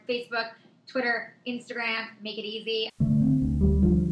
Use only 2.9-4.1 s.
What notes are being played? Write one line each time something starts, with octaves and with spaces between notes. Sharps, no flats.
D3 A3
D3 C4
D2
D2 G3
D3 F3